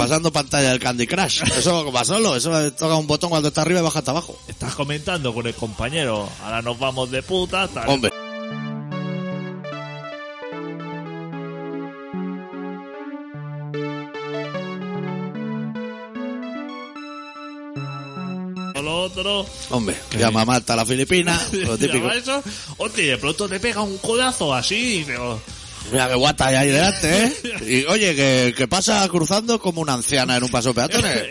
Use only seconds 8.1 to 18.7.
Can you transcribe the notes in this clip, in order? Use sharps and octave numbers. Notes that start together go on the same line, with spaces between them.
A3 D5
D3
F#3 C#5
D3
D5
D4 E5
E5
D4 D5
B4
E3 A4
A4
E3
G#4
C#4 G#4
C#4
F#3
C#4
D4
D3
D4 A4
D3 A4
E5
D5
F#3 C#5
G#4
D3
G#4
A4
A3 B4
A3 B4
B3 C#5
E5
D4
C#6
D4 E6
D4
C#3 E6
F#3
F#3 E6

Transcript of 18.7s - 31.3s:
esto, lo otro... Hombre, ¿Qué? llama Marta a la Filipina, lo típico. Llama eso, hostia, y de pronto te pega un codazo así y oh, Mira qué guata hay ahí delante, ¿eh? Y oye, que, que pasa cruzando como una anciana en un paso peatones.